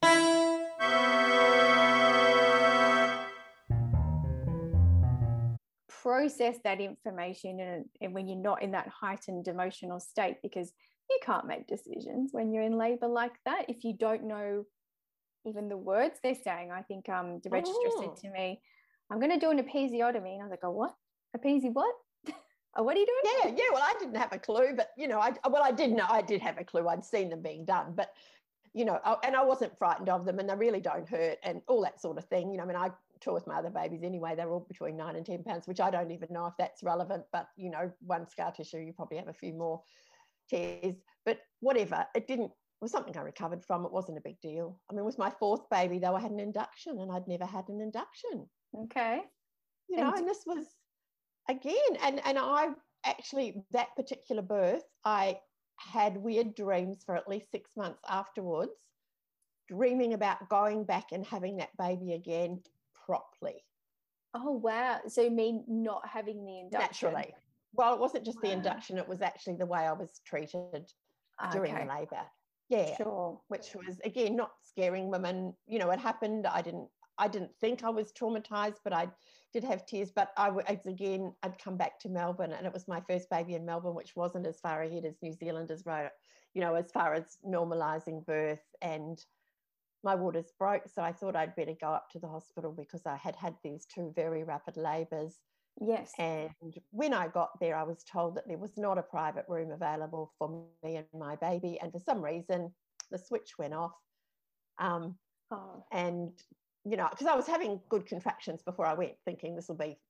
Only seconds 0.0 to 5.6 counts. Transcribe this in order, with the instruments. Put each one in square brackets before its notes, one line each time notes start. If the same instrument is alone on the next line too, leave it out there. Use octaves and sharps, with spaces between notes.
[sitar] E4
[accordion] C3 B3 E5 C#6 G6
[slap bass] A#2
D#2
C3
E3
F2
B2
A#2